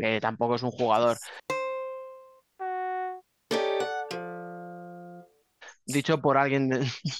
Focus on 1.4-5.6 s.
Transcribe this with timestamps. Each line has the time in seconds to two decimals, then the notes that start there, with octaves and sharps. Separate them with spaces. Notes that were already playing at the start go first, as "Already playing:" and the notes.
1.50 C5
2.61 F#4
3.51 C#4 D#4 G4 A4 D5
3.80 F#5
4.11 F3